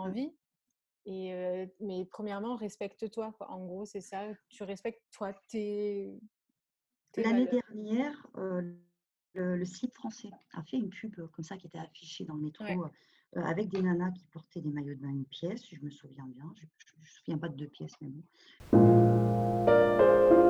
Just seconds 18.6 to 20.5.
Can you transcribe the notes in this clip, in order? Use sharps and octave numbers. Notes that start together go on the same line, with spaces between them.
A#2 F3 G#3
A#4 D5
G#4 C5
F4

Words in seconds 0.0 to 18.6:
envie et, mais premièrement, respecte-toi. En gros, c'est ça. Tu respectes toi, tes. L'année dernière, le, site français a fait une pub comme ça qui était affichée dans le métro avec des nanas qui portaient des maillots de bain une pièce, je me souviens bien. Je ne me souviens pas de deux pièces, mais bon.